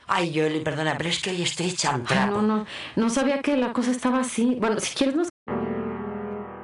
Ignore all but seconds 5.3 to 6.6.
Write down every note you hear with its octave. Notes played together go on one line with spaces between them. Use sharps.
E2 B2 G3 A3 A#3
G#3